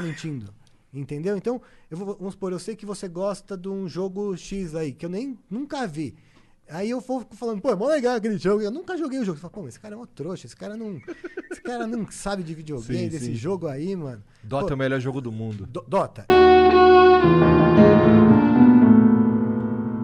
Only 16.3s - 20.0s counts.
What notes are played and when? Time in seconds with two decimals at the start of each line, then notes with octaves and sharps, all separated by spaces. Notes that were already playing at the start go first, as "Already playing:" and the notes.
Already playing: D#2 D#3 F#4
16.72 F#4
17.24 E2 E3 F4
17.41 D#2 D#3
17.59 D#2 D#3
17.77 G#2 G#3
17.93 G#3
18.02 A2 A3
18.29 A#2 A#3 D4
18.55 B2 B3
18.82 A2 A3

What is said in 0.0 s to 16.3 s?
mentindo. Entendeu? Então, eu vou, vamos supor, eu sei que você gosta de um jogo X aí, que eu nem nunca vi. Aí eu vou falando, pô, é mó legal aquele jogo. Eu nunca joguei o jogo. Você fala, pô, mas esse cara é um trouxa, esse cara não. Esse cara não sabe de videogame, Sim, desse sim. jogo aí, mano. Dota Pô, é o melhor jogo do mundo. Do- Dota.